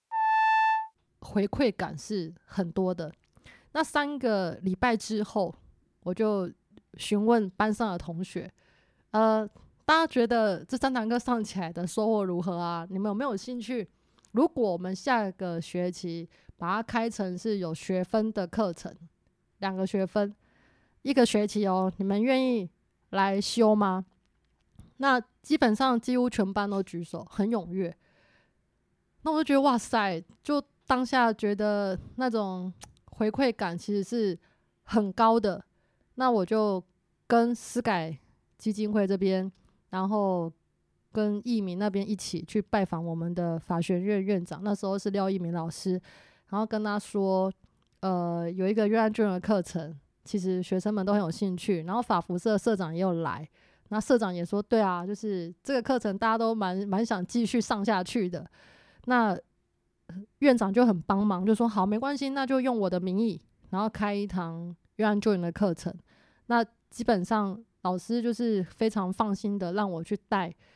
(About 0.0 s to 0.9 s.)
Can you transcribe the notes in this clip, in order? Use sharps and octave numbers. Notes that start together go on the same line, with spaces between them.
A5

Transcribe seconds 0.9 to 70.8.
回馈感是很多的。那三个礼拜之后，我就询问班上的同学，呃，大家觉得这三堂课上起来的收获如何啊？你们有没有兴趣？如果我们下个学期把它开成是有学分的课程，两个学分，一个学期哦，你们愿意来修吗？那基本上几乎全班都举手，很踊跃。那我就觉得哇塞，就当下觉得那种回馈感其实是很高的。那我就跟思改基金会这边，然后跟义民那边一起去拜访我们的法学院院长，那时候是廖义民老师，然后跟他说，呃，有一个冤案救援的课程，其实学生们都很有兴趣，然后法服社社长也有来。那社长也说，对啊，就是这个课程大家都蛮蛮想继续上下去的。那院长就很帮忙，就说好，没关系，那就用我的名义，然后开一堂冤案救援的课程。那基本上老师就是非常放心的让我去带